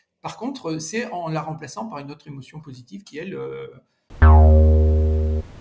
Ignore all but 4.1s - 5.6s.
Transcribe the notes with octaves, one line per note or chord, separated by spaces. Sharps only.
D#2